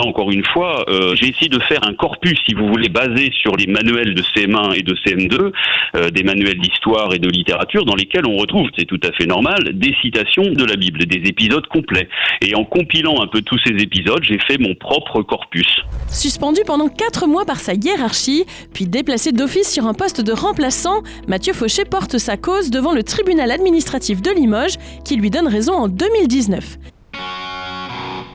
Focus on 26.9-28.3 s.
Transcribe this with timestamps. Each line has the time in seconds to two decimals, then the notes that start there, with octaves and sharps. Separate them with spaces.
27.14 C#4 F#4
27.90 F#2 B2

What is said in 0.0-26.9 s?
Hein, encore une fois, j'ai essayé de faire un corpus, si vous voulez, basé sur les manuels de CM1 et de CM2, euh, des manuels d'histoire et de littérature dans lesquels on retrouve, c'est tout à fait normal, de la Bible, des épisodes complets. Et en compilant un peu tous ces épisodes, j'ai fait mon propre corpus. Suspendu pendant 4 mois par sa hiérarchie, puis déplacé d'office sur un poste de remplaçant, Mathieu Fauché porte sa cause devant le tribunal administratif de Limoges, qui lui donne raison en 2019.